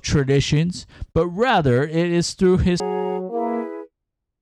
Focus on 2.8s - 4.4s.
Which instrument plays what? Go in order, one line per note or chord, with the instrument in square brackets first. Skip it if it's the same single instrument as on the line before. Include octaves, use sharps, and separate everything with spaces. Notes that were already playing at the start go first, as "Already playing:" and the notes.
Already playing: [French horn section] F#3 [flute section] G#4 C#5 F#5 A#5
[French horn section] A#3 [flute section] E4 G#4 B4